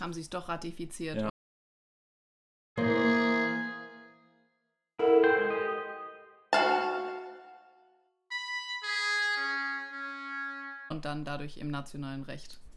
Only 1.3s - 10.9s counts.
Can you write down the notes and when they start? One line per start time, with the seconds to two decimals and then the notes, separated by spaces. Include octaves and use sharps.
2.77 E3 A#3 G#4 C5
4.99 E4 A4 A#4 F#5
5.24 C5 G5
5.36 G#3
5.50 G4 D#5
6.53 F#4 F5 A5
8.31 B5
8.83 G#4
9.37 C#4
9.92 C#4